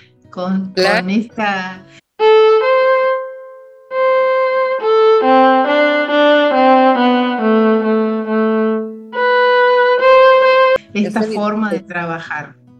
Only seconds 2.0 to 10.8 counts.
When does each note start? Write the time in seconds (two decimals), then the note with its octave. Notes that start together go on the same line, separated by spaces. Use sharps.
2.20 A4
2.64 C5
3.93 C5
4.81 A4
5.24 C4
5.67 D4
6.11 D4
6.54 C4
6.98 B3
7.41 A3
7.84 A3
8.28 A3
9.14 B4
10.01 C5
10.44 C5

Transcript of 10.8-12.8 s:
esta forma de trabajar.